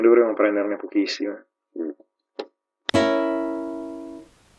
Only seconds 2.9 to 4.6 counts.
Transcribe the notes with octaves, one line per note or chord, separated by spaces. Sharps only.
C#4 E4 A#4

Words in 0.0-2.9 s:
dovremmo prenderne pochissime. Mm.